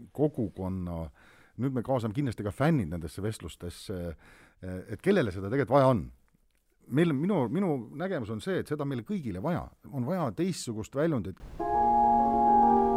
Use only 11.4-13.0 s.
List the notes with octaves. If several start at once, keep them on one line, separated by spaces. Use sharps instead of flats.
F4 G#4
A#3
G#4
A#3
A#3
C#4
G#4
F4
A#3 G4
A#3
G4
A#3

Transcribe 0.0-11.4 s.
kogukonna, nüüd me kaasame kindlasti ka fännid nendesse vestlustesse, et kellele seda tegelikult vaja on meil, minu, minu nägemus on see, et seda meile kõigile vaja, on vaja teistsugust väljundit